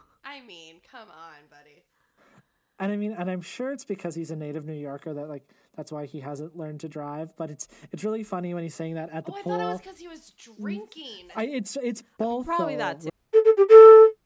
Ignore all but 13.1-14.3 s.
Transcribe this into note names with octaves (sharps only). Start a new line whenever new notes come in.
A4
A4
G4
A4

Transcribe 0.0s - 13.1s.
I mean, come on, buddy. And I mean, and I'm sure it's because he's a native New Yorker that like that's why he hasn't learned to drive. But it's it's really funny when he's saying that at the Oh, I pool. thought it was because he was drinking. I, it's it's both Probably though, that too.